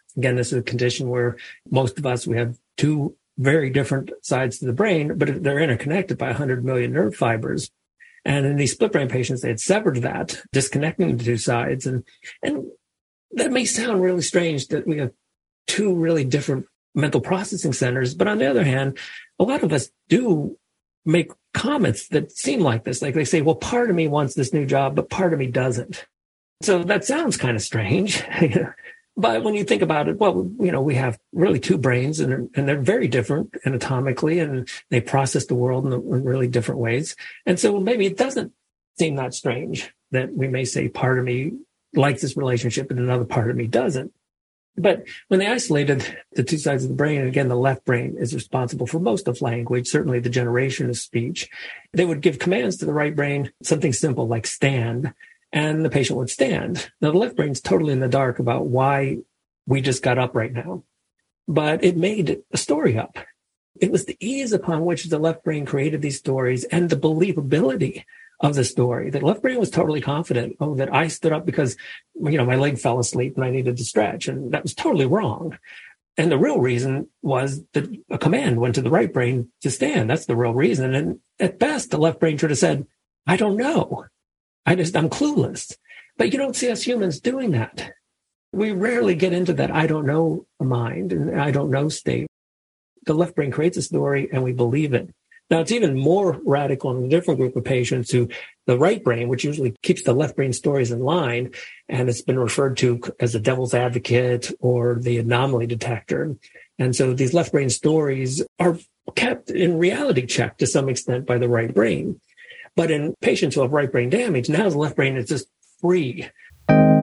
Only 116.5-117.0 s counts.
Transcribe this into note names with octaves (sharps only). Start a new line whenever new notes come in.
D#3 G#3 C4 D#5 G5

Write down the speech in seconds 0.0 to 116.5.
again, this is a condition where most of us, we have two very different sides to the brain, but they're interconnected by 100 million nerve fibers. And in these split brain patients, they had severed that, disconnecting the two sides. And, and that may sound really strange that we have two really different mental processing centers. But on the other hand, a lot of us do make comments that seem like this. Like they say, well, part of me wants this new job, but part of me doesn't. So that sounds kind of strange. but when you think about it, well, you know, we have really two brains and, and they're very different anatomically and they process the world in, in really different ways. And so maybe it doesn't seem that strange that we may say part of me likes this relationship and another part of me doesn't. But when they isolated the two sides of the brain, and again, the left brain is responsible for most of language, certainly the generation of speech, they would give commands to the right brain, something simple like stand, and the patient would stand. Now, the left brain's totally in the dark about why we just got up right now, but it made a story up. It was the ease upon which the left brain created these stories and the believability of the story. The left brain was totally confident. Oh, that I stood up because, you know, my leg fell asleep and I needed to stretch. And that was totally wrong. And the real reason was that a command went to the right brain to stand. That's the real reason. And at best, the left brain should have said, I don't know. I just, I'm clueless. But you don't see us humans doing that. We rarely get into that I don't know mind and I don't know state. The left brain creates a story and we believe it. Now it's even more radical in a different group of patients who the right brain, which usually keeps the left brain stories in line, and it's been referred to as the devil's advocate or the anomaly detector. And so these left brain stories are kept in reality check to some extent by the right brain. But in patients who have right brain damage, now the left brain is just free